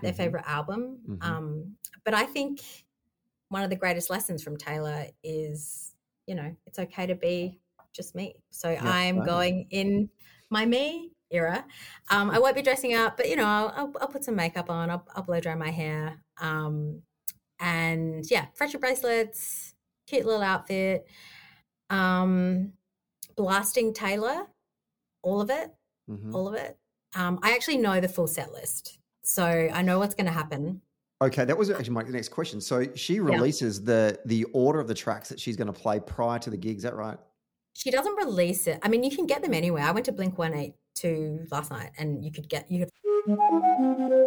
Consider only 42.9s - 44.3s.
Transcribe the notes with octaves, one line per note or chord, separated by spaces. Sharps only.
G#4
G#3
G#5
E4
F#5
C4
C4
C5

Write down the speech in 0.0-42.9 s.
Their mm-hmm. favorite album. Mm-hmm. Um, but I think one of the greatest lessons from Taylor is, you know, it's okay to be just me. So yeah, I'm right. going in my me era. Um, I won't be dressing up, but you know, I'll, I'll, I'll put some makeup on. I'll, I'll, blow dry my hair. Um, and yeah, friendship bracelets, cute little outfit. Um, blasting Taylor, all of it, mm-hmm. all of it. Um, I actually know the full set list, so I know what's going to happen. Okay, that was actually my next question. So she releases yeah. the the order of the tracks that she's going to play prior to the gig. Is that right? She doesn't release it. I mean, you can get them anywhere. I went to Blink One Eight Two last night, and you could get you could